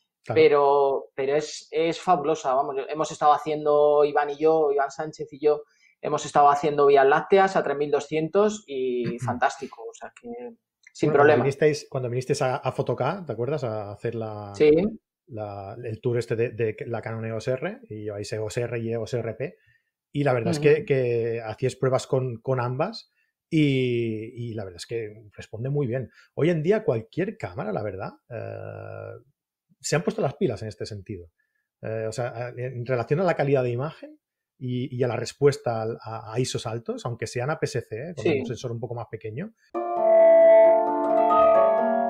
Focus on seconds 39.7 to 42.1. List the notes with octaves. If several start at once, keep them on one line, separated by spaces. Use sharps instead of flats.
F4 D5
A3
D4
A3
F4
D4
F5
A3
E5
A3 D#5
D5
G3 C#5
A#3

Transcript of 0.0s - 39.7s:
pero, pero es, es fabulosa. Vamos, hemos estado haciendo, Iván y yo, Iván Sánchez y yo, hemos estado haciendo vías lácteas a 3200 y fantástico. O sea que sin problema. Cuando vinisteis, a, a ¿te acuerdas? A hacer la, el tour este de, la Canon EOS R y lleváis EOS R y EOS RP. Y la verdad es que, que hacíais pruebas con, ambas y, la verdad es que responde muy bien. Hoy en día cualquier cámara, la verdad, eh, se han puesto las pilas en este sentido. Eh, o sea, en relación a la calidad de imagen, y, a la respuesta a, ISOs altos, aunque sean a PSC, ¿eh? con un sensor un poco más pequeño,